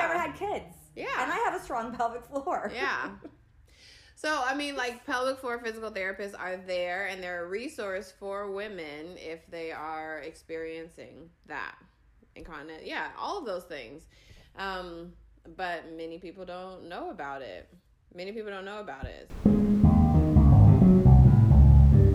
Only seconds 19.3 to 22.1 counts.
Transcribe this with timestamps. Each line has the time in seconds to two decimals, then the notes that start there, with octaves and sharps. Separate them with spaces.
19.46 G#3
19.83 D#2
20.14 D#3
20.36 C#2
20.52 G#1
20.67 C3
20.82 F#3
21.05 C2
21.25 A2
21.50 C#2
21.93 G2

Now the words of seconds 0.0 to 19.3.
never had kids. Yeah. And I have a strong pelvic floor. Yeah. So, I mean, like pelvic floor physical therapists are there and they're a resource for women if they are experiencing that incontinent. Yeah, all of those things. Um, but many people don't know about it. Many people don't know about it.